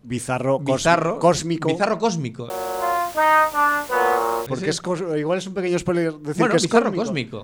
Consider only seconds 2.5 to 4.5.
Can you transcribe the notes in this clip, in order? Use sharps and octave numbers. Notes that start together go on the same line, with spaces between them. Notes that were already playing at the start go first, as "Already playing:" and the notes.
Already playing: A#2 F#3
F4
D#4
D4
A#2 F#3 B3